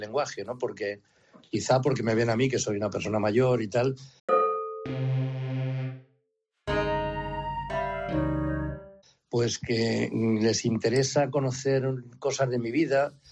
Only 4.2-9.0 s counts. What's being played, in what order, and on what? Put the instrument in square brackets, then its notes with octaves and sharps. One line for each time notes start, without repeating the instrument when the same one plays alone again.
[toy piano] A4 C5
[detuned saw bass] C3
[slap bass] G1 F2 C#3 [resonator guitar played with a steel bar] G#3 D#4 [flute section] A#5
[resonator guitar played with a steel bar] G3 [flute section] E5 F5
[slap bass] C#2 E3 F#3 [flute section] D#4 C#5